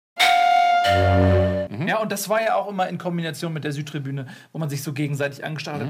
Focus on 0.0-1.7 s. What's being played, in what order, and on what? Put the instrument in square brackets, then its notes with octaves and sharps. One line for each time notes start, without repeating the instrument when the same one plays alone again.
[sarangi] F5 [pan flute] F#5
[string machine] F#2 [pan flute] D5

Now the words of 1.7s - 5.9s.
Mhm. Ja, und das war ja auch immer in Kombination mit der Südtribüne, wo man sich so gegenseitig angestarrt Mhm.